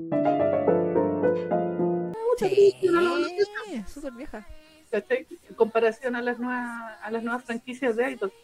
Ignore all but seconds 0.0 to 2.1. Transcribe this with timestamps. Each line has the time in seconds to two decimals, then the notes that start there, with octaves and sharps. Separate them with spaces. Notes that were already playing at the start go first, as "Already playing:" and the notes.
Already playing: E3
0.11 D3 D5 E5
0.25 D#5 F5
0.39 G2 D5 E5
0.53 C#5 D#5
0.67 F3 A4 B4
0.95 G2 A#4 C5
1.23 F3 A4 B4
1.51 F3 D#5 F5
1.79 F3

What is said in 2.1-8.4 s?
Utapri, Sí, no lo- súper vieja. ¿Cachai? En comparación a las nuevas, a las nuevas franquicias de Idol.